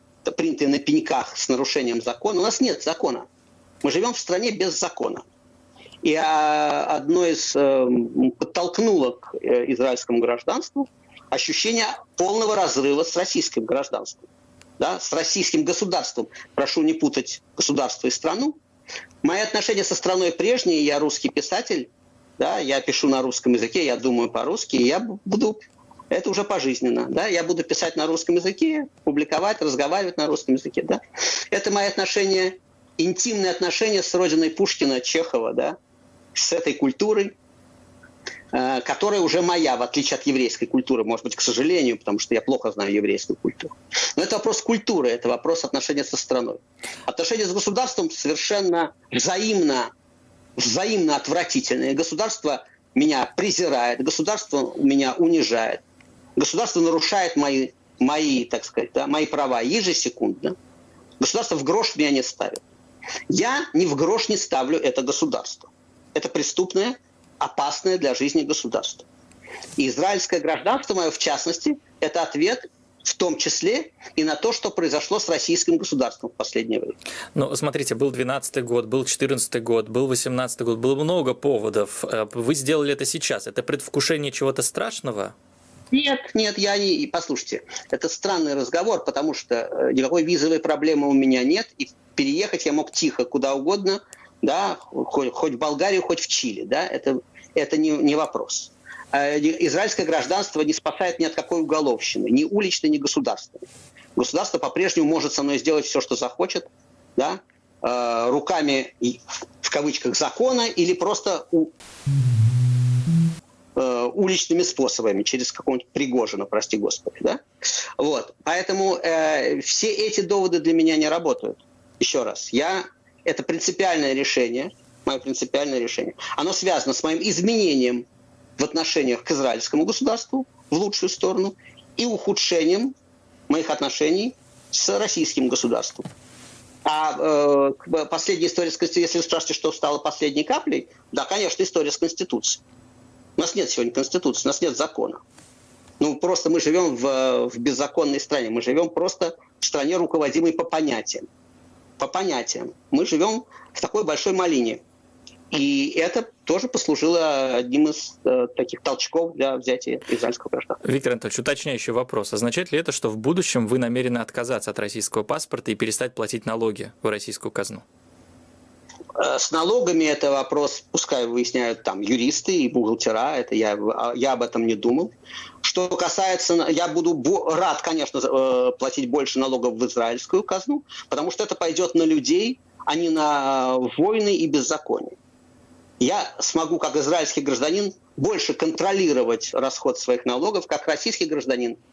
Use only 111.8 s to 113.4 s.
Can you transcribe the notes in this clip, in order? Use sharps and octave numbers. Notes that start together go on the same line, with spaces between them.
C#3
B2
A2
B2
E3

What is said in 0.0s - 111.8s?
принятая на пеньках с нарушением закона. У нас нет закона. Мы живем в стране без закона. И а, одно из э, подтолкнуло к э, израильскому гражданству ощущение полного разрыва с российским гражданством, да, с российским государством. Прошу не путать государство и страну. Мои отношения со страной прежние, я русский писатель, да, я пишу на русском языке, я думаю по-русски, я буду это уже пожизненно. Да? Я буду писать на русском языке, публиковать, разговаривать на русском языке. Да? Это мои отношения, интимные отношения с родиной Пушкина, Чехова, да? с этой культурой, э, которая уже моя, в отличие от еврейской культуры, может быть, к сожалению, потому что я плохо знаю еврейскую культуру. Но это вопрос культуры, это вопрос отношения со страной. Отношения с государством совершенно взаимно, взаимно отвратительные. Государство меня презирает, государство меня унижает. Государство нарушает мои, мои так сказать, да, мои права ежесекундно. Государство в грош меня не ставит. Я ни в грош не ставлю это государство. Это преступное, опасное для жизни государство. И израильское гражданство мое, в частности, это ответ в том числе и на то, что произошло с российским государством в последнее время. Ну, смотрите, был 12 год, был 14 год, был 18 год, было много поводов. Э, вы сделали это сейчас. Это предвкушение чего-то страшного? Нет, нет, я не... Послушайте, это странный разговор, потому что э, никакой визовой проблемы у меня нет, и переехать я мог тихо куда угодно, да, хоть, хоть в Болгарию, хоть в Чили, да, это, это не, не вопрос. А, израильское гражданство не спасает ни от какой уголовщины, ни уличной, ни государственной. Государство по-прежнему может со мной сделать все, что захочет, да, э, руками, в кавычках, закона или просто